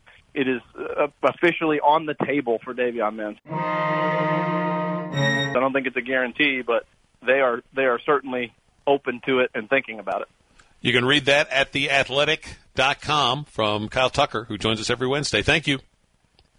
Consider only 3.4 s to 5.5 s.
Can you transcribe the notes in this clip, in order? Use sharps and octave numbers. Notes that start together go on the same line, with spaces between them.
D#3 F3 D#4
C#3 A3 A#6